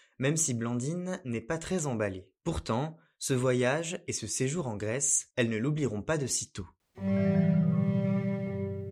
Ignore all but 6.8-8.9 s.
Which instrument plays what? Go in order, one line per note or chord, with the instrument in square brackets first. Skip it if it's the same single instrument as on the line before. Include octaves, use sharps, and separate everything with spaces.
[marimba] G2 [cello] G3
[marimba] A2
E3
F#3
E3
D3
C#3
B2
[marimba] A2 [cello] G3
[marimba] G2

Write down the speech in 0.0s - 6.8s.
même si Blandine n'est pas très emballée. Pourtant, ce voyage et ce séjour en Grèce, elles ne l'oublieront pas de sitôt.